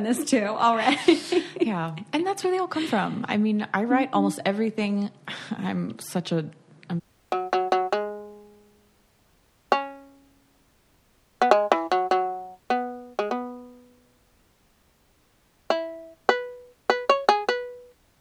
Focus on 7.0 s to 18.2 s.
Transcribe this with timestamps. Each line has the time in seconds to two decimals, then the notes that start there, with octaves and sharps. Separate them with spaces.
7.32 F#3
7.53 F#3
7.72 F#3
7.92 G#3
9.72 C#4
11.42 B3
11.51 G#3
11.72 E3
11.92 F#3
12.11 F#3
12.70 B3
13.19 G#3
13.31 B3
15.70 E4
16.29 B4
16.90 B4
17.09 C#5
17.29 G#4
17.49 B4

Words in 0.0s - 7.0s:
this to already. yeah and that's where they all come from i mean i write mm-hmm. almost everything i'm such a i'm